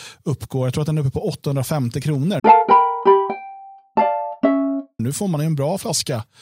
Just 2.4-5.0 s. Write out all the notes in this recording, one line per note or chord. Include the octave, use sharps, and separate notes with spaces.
A4 A#4 F5 A5
A#4 G5 B5
G4 B5
G5
D5 F5 A5
C#4 E5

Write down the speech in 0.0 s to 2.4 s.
uppgår, jag tror att den är uppe på 850 kronor.